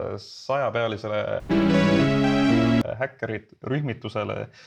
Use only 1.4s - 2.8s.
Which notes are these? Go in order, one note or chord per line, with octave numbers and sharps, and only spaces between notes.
G#2 E3 G3 C#4 E4
B4
C#5
C#3 G#3 C#4 E5
G5
G5
A#2 A#3 C#4 E4 E5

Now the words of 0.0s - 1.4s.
sajapealisele